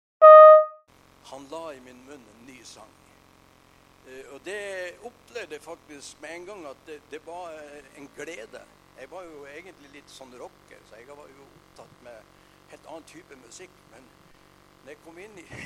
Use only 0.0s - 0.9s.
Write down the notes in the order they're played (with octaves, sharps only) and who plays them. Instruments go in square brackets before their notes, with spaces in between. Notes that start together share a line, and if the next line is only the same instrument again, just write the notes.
[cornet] D#5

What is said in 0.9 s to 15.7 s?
Han la i min munn en ny sang. Eh, og det opplevde jeg faktisk med en gang at det, det var eh, en glede. Jeg var jo egentlig litt sånn rocker, så jeg var jo opptatt med helt annen type musikk. Men når jeg kom inn i,